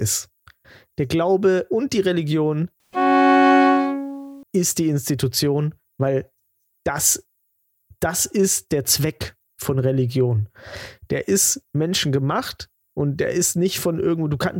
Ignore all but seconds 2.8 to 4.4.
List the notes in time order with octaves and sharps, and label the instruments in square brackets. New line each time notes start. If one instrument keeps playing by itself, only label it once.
[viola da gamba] C#4 [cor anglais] F#4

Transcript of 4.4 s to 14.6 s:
ist die Institution, weil das, das ist der Zweck von Religion. Der ist menschengemacht und der ist nicht von irgendwo, du, kann,